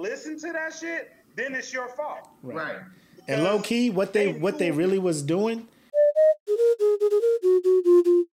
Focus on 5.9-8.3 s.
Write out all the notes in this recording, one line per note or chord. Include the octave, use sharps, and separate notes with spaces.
D5
D#5
G#4
A#4
G#4
G#4
G#4
A#4
F#4
F#4
F4
F4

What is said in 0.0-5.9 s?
listen to that shit, then it's your fault. right. And low key, what they They what they really was doing